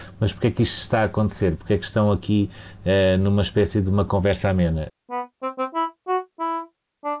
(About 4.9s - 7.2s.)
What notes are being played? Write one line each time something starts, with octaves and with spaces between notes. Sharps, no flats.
B3
C4
C4
E4
F#4
E4
D4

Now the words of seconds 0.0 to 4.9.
mas porquê é que isto está a acontecer? Porquê é que estão aqui numa espécie de uma conversa amena?